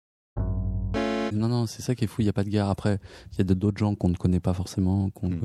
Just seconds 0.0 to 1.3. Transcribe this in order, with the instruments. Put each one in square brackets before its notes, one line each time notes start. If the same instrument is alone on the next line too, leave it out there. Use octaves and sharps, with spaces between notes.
[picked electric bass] G#1 F#2
[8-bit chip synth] A3 C#4 F4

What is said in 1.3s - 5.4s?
c'est- Non, non, c'est ça qui est fou. Il n'y a pas de guerre. Après, il y a de- d'autres gens qu'on ne connaît pas forcément, qu'on, Mm.